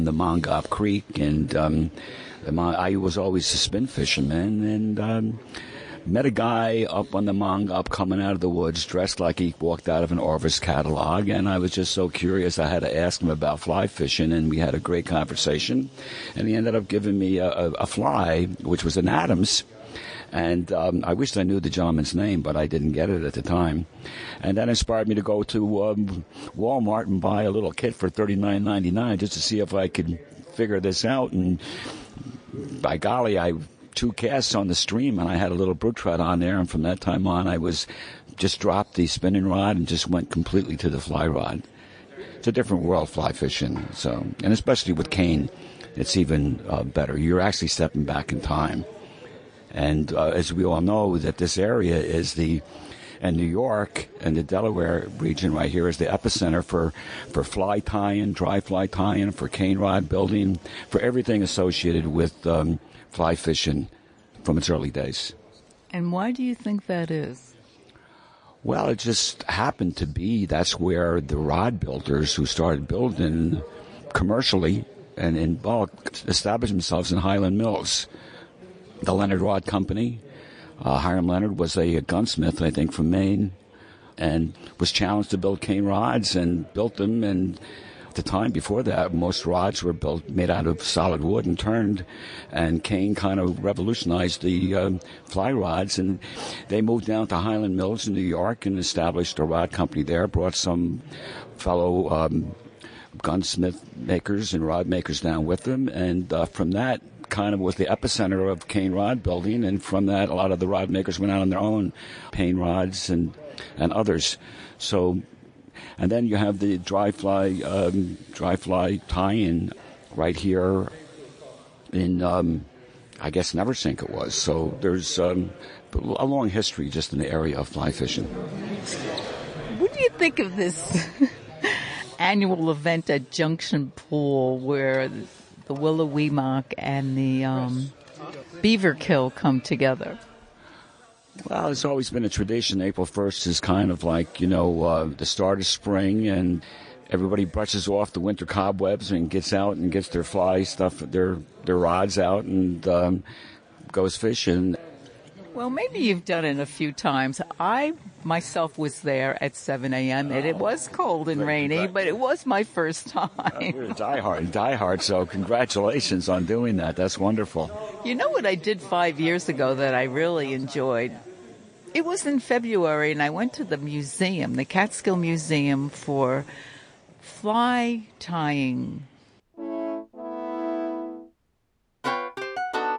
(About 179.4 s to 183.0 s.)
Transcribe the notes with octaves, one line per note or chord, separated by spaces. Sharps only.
A3 C#4 E4
A3 B3 E4
B3 F4 B4 C#5 E5 G5
G4 C5
F#5
B3 D4 D#4 F#4 A4